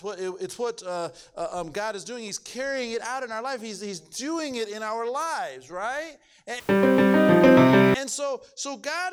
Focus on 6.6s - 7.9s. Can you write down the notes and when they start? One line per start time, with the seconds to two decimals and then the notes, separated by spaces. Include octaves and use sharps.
6.69 G3
6.83 C4
6.98 G3
7.14 D#4
7.29 F3
7.43 C4
7.57 C3
7.73 G3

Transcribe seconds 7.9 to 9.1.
and so so God